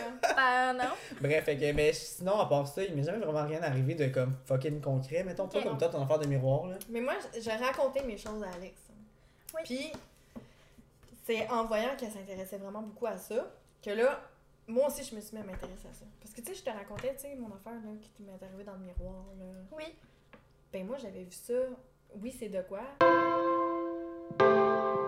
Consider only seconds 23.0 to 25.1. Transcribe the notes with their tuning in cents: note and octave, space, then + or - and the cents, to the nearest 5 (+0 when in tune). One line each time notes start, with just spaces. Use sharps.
E4 +35 C5 +0
A3 +0 G4 +20 C5 +0